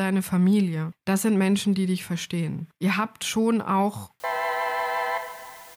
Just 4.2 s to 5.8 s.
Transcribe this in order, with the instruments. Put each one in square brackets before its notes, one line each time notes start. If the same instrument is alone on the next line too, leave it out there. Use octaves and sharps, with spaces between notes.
[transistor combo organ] B4 E5 G5 A5 B5 C6